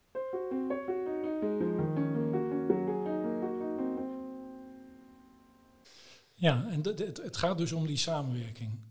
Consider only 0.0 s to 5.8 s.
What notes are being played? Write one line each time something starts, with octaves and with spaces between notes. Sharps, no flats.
C5
F#4
C4
C#5
F#4
D#4
D#4
G#3
F3
D#3
C#4
A#3
F#4
C#4
F#3
G#4
D#4
A#3
F#4
D#4
C4
C4